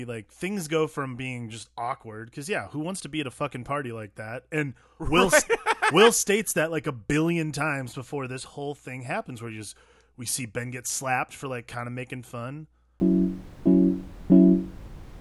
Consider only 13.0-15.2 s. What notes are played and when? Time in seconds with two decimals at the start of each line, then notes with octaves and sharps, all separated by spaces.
13.01 F#3 C#4 E4
13.66 F#3 C#4 E4
14.30 F#3 C#4 E4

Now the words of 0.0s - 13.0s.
Like things go from being just awkward because yeah, who wants to be at a fucking party like that? And Will Will states that like a billion times before this whole thing happens, where you just we see Ben get slapped for like kind of making fun,